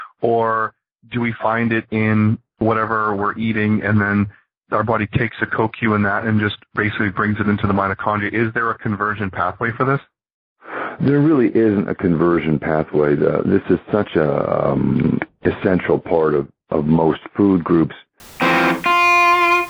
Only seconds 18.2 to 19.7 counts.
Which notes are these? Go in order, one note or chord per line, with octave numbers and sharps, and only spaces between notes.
E3 F3 C4
F4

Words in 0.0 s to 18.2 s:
Or do we find it in whatever we're eating and then our body takes the CoQ in that and just basically brings it into the mitochondria? Is there a conversion pathway for this? There really isn't a conversion pathway. this is such a um, essential part of, of most food groups